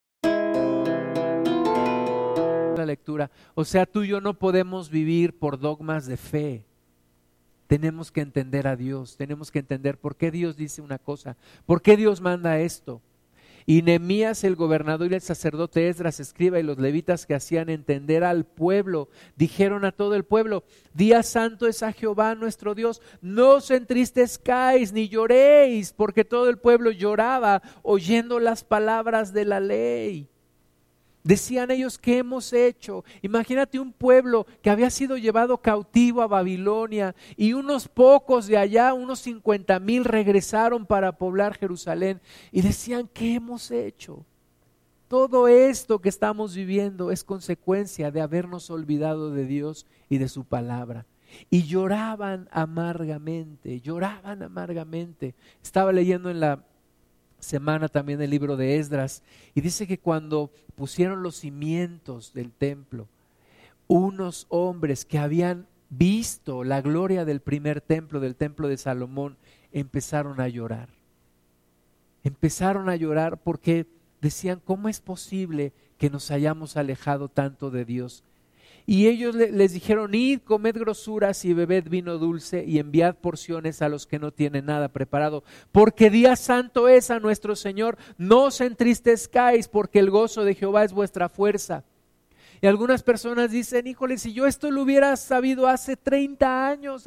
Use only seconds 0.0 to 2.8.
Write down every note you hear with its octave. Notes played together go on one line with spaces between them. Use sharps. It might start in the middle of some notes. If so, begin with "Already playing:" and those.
G#3 E4
C3
E3
E3
B3 F4
A4
B2
B4
B3
E3